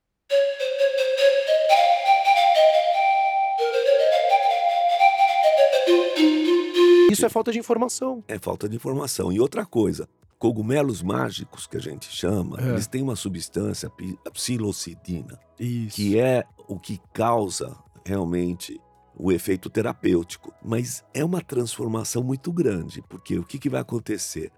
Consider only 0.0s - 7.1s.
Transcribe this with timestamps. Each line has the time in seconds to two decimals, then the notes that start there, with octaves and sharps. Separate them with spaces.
0.30 C#5
0.60 C5
0.79 C#5
0.98 C5
1.18 C#5
1.47 D#5
1.70 G5
1.76 F5
2.06 G5
2.25 G5
2.36 F5
2.55 D#5
2.74 F5
2.94 G5
3.59 A#4
3.73 C5
3.85 C#5
3.99 D#5
4.11 F5
4.30 G5
4.43 G5
4.49 F5
4.70 F5
4.90 F5
4.99 G5
5.19 G5
5.28 F5
5.43 D#5
5.57 C#5
5.73 C5
5.87 F4
6.17 D#4
6.45 F4
6.75 F4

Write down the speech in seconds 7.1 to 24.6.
Isso é falta de informação. É falta de informação. E outra coisa. Cogumelos mágicos, que a gente chama, é. eles têm uma substância, a psilocidina, Isso. que é o que causa realmente o efeito terapêutico. Mas é uma transformação muito grande, porque o que, que vai acontecer?